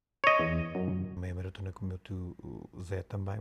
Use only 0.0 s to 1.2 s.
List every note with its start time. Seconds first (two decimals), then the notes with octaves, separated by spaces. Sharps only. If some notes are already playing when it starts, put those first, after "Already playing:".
0.24 C#5 D#5
0.39 E2
0.75 F#2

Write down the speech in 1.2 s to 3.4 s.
meia maratona com o meu tio Zé também,